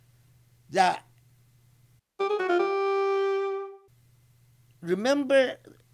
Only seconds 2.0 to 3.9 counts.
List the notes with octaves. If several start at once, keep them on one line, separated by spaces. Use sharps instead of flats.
G4
G#4
F#4
F4
G4